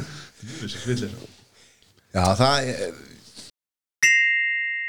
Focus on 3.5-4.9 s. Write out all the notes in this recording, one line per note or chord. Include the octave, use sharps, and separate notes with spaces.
A#6 C7 E7 F7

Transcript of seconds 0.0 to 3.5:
Svillir Já, það er